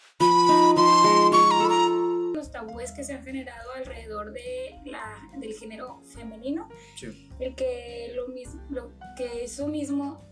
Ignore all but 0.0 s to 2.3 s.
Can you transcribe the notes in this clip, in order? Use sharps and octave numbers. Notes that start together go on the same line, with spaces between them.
F3 B5
D#4
F3 C6
G#3
F4 C#6
A#5
A4
B5
A#5